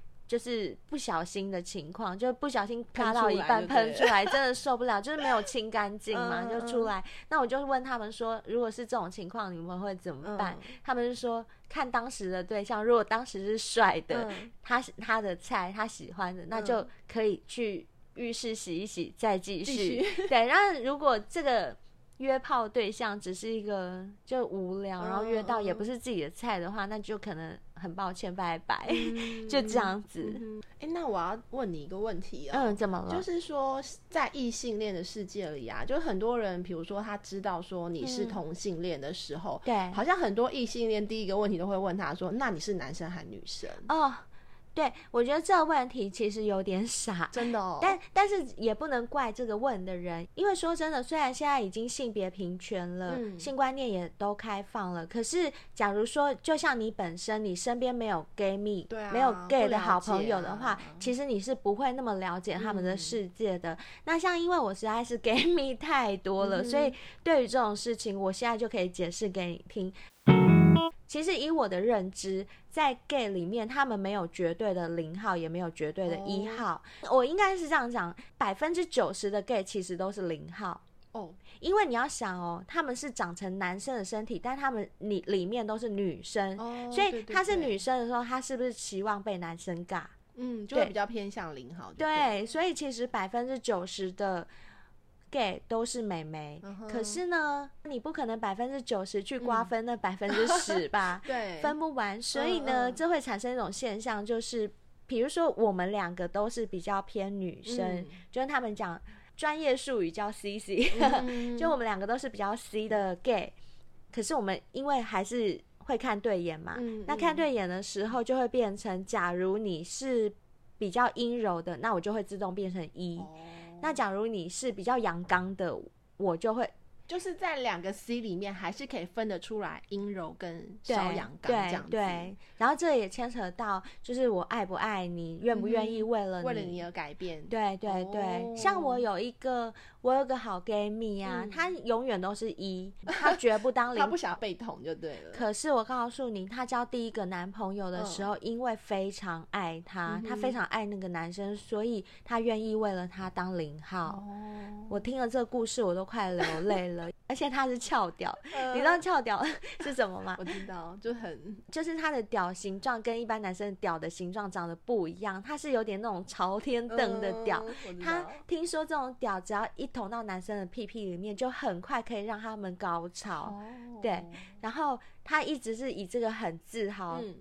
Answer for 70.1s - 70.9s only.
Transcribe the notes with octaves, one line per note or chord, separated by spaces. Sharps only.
D2 C#3 F#3 F#4 A4 A#4
F#2 E3 G#3 F#4
E4